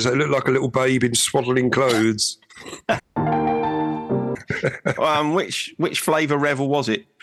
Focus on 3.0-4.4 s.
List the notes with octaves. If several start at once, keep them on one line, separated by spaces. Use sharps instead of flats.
D#2 D#3 A#3 A5
F5
G5
G5
A5
C3 G3 A#3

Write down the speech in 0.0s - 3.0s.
So it looked like a little babe in swaddling clothes.